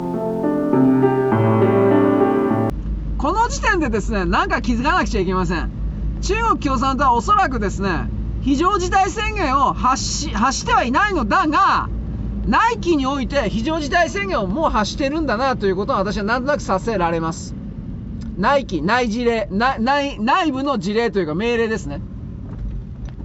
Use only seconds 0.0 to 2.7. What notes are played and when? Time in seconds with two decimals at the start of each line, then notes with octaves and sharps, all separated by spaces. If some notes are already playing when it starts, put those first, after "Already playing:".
Already playing: C3 F3
0.14 A3
0.43 D4
0.73 C3
1.02 G4
1.32 A2
1.61 G3
1.91 D4
2.20 G4
2.50 A2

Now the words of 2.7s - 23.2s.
この時点でですね、なんか気づかなくちゃいけません。中国共産党はおそらくですね、非常事態宣言を発し、発してはいないのだが、内規において非常事態宣言をもう発してるんだなということを私はなんとなくさせられます。内規、内事例、内、内部の事例というか命令ですね。